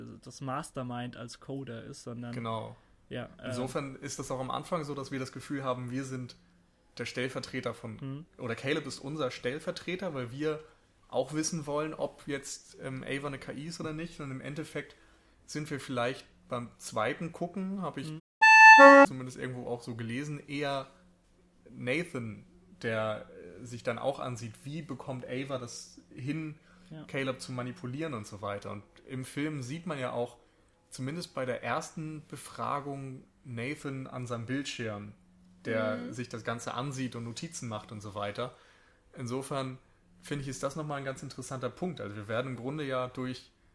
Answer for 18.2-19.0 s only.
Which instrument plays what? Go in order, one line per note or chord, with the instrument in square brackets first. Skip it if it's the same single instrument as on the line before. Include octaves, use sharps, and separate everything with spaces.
[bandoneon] A5
C#4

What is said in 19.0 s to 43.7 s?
zumindest irgendwo auch so gelesen, eher Nathan, der äh, sich dann auch ansieht, wie bekommt Ava das hin, ja. Caleb zu manipulieren und so weiter. Und im Film sieht man ja auch, zumindest bei der ersten Befragung, Nathan an seinem Bildschirm, der mhm. sich das Ganze ansieht und Notizen macht und so weiter. Insofern finde ich, ist das nochmal ein ganz interessanter Punkt. Also wir werden im Grunde ja durch